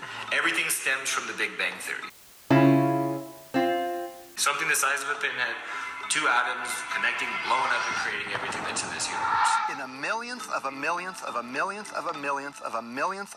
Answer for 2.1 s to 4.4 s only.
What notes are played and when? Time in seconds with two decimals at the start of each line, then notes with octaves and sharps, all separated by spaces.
2.50 C#3 C#4 E4 F4
3.54 C4 F4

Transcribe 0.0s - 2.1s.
Everything stems from the Big Bang Theory.